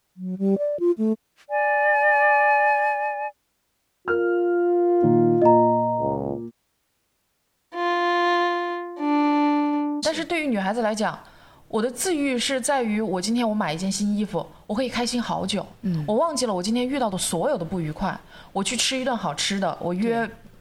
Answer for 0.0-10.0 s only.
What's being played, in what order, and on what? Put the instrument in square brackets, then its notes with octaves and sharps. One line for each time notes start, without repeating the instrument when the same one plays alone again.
[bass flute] F#3
G3
D5
F4
A3
[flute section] D5 G#5
[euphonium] F4 [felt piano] A#4 F6
[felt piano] A#2 D#3
[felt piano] A#2 [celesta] D#5 A#5
[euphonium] C#2
[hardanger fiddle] F4
D4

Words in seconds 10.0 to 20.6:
但是对于女孩子来讲，我的自愈是在于我今天我买一件新衣服，我可以开心好久，嗯，我忘记了我今天遇到的所有的不愉快，我去吃一顿好吃的，我约